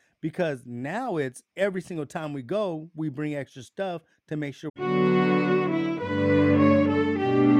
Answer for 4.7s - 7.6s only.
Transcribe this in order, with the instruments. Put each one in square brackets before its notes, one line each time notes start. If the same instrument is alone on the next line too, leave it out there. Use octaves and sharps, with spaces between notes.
[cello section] D3 F#3 B3 F#4
E4
G2 D3 A3 B4
C#5
A4
B2 A3 D4 G4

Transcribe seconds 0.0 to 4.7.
Because now it's every single time we go, we bring extra stuff to make sure